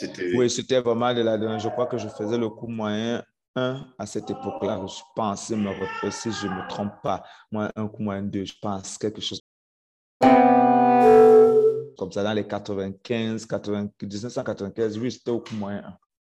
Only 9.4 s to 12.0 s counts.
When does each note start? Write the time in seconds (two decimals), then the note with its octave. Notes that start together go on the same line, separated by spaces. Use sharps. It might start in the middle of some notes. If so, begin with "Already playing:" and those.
10.22 C3 B3 E5 G5
11.02 A4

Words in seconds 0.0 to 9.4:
Oui, c'était vraiment de la. Je crois que je faisais le cours moyen 1 à cette époque-là. Je pense, me si je ne me trompe pas, moins 1 coup moyen 2, je pense, quelque chose